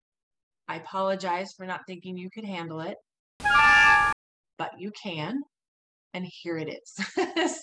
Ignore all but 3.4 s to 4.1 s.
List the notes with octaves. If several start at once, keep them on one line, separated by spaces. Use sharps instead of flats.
G#5 A5 D6 F6